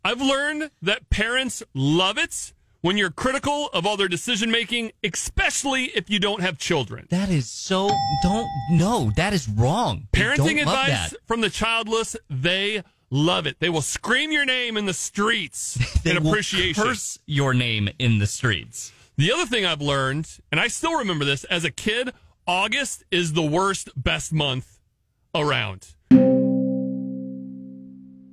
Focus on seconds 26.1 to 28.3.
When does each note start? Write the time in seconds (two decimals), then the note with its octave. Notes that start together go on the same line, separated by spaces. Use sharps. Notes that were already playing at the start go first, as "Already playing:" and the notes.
26.11 G3 C4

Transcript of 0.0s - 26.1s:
I've learned that parents love it when you're critical of all their decision making, especially if you don't have children. that is so. Don't. No, that is wrong. Parenting advice from the childless, they love it. They will scream your name in the streets They in will appreciation. curse your name in the streets. The other thing I've learned, and I still remember this as a kid, August is the worst, best month around.